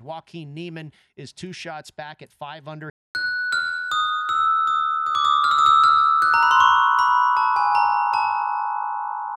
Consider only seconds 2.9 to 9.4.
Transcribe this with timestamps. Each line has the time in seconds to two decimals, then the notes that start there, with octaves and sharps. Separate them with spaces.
3.15 F#6
3.52 F6
3.92 D#6
4.29 E6
4.67 D#6
5.06 D#6
5.15 D6
5.25 D#6
5.44 F6
5.51 E6
5.58 D#6
5.66 E6
5.84 F6
6.22 F#6
6.34 A#5
6.43 B5
6.51 C6
6.60 C#6
6.99 B5
7.37 A5
7.56 G#5
7.75 A#5
8.13 A5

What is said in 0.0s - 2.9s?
Joaquin Niemann is two shots back at five under.